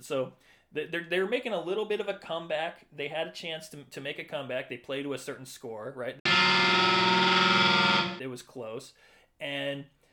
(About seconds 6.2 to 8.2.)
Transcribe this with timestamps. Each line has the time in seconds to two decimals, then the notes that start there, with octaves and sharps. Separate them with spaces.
6.26 F#3 F4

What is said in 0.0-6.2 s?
So they're, they're making a little bit of a comeback. They had a chance to, to make a comeback. They played to a certain score, right?